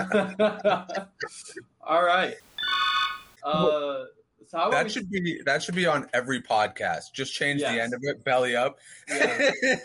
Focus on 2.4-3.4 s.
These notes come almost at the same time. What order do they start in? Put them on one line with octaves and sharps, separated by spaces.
A6 F#6 C#6 D#6